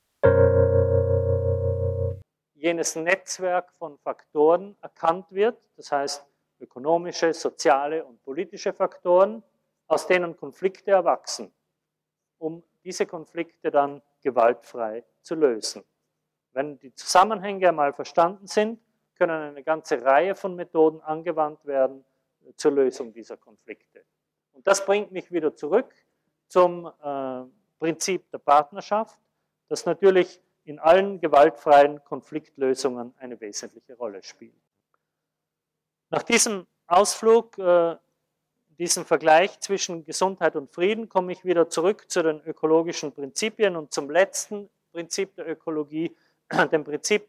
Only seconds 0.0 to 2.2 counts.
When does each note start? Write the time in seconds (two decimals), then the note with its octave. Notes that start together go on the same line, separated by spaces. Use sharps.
0.24 F#2 B2 A#4 C5 C#5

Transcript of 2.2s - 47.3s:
jenes Netzwerk von Faktoren erkannt wird, das heißt ökonomische, soziale und politische Faktoren, aus denen Konflikte erwachsen, um diese Konflikte dann gewaltfrei zu lösen. Wenn die Zusammenhänge einmal verstanden sind, können eine ganze Reihe von Methoden angewandt werden äh, zur Lösung dieser Konflikte. Und das bringt mich wieder zurück zum äh, Prinzip der Partnerschaft, das natürlich in allen gewaltfreien Konfliktlösungen eine wesentliche Rolle spielt. Nach diesem Ausflug, äh, diesem Vergleich zwischen Gesundheit und Frieden, komme ich wieder zurück zu den ökologischen Prinzipien und zum letzten Prinzip der Ökologie, dem Prinzip